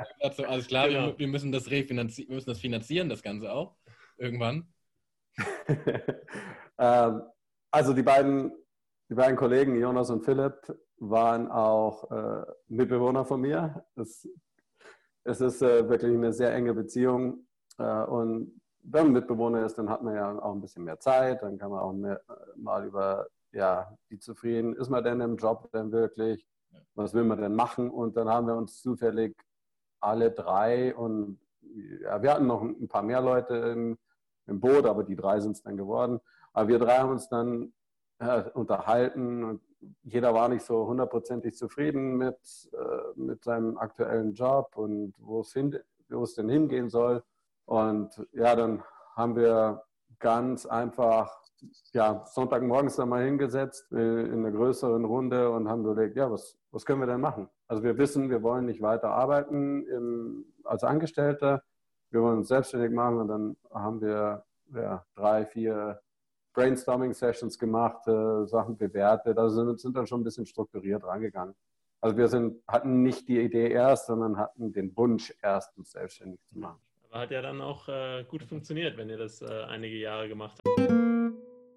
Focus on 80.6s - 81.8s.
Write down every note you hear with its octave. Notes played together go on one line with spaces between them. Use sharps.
B4
C4
A#3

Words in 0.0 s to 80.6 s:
so, alles klar, genau. wir, wir, müssen das refinanzieren, wir müssen das finanzieren, das Ganze auch, irgendwann. ähm, also die beiden, die beiden Kollegen, Jonas und Philipp, waren auch äh, Mitbewohner von mir. Es, es ist äh, wirklich eine sehr enge Beziehung äh, und wenn man Mitbewohner ist, dann hat man ja auch ein bisschen mehr Zeit, dann kann man auch mehr, mal über, ja, wie zufrieden ist man denn im Job denn wirklich, was will man denn machen und dann haben wir uns zufällig alle drei und ja, wir hatten noch ein paar mehr Leute im, im Boot, aber die drei sind es dann geworden. Aber wir drei haben uns dann äh, unterhalten und jeder war nicht so hundertprozentig zufrieden mit, äh, mit seinem aktuellen Job und wo es, hin, wo es denn hingehen soll. Und ja, dann haben wir ganz einfach ja, Sonntagmorgens dann mal hingesetzt äh, in einer größeren Runde und haben überlegt, ja, was, was können wir denn machen? Also wir wissen, wir wollen nicht weiter arbeiten im, als Angestellter, wir wollen uns selbstständig machen und dann haben wir ja, drei, vier Brainstorming-Sessions gemacht, äh, Sachen bewertet, also sind, sind dann schon ein bisschen strukturiert rangegangen. Also wir sind, hatten nicht die Idee erst, sondern hatten den Wunsch erst, uns selbstständig zu machen. Aber hat ja dann auch äh, gut funktioniert, wenn ihr das äh, einige Jahre gemacht